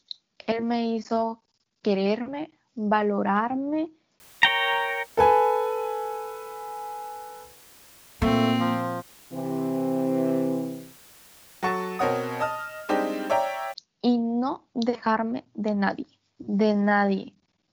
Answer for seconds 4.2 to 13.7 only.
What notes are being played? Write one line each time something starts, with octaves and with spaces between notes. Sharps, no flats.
A#4 C#5 G5 A#5
A4 B4 G#5
A#2 A3 A#3 C4
F3
C3 E3 C4
F#3 A4 F#5 A5 C#6 A6
B2 C4 A#4 C#5 F#5 D#6
D#5 A5 D#6 F6
G3 G#3 C4 D4 D#4 G4
C#5 D5 E5 G5 A#5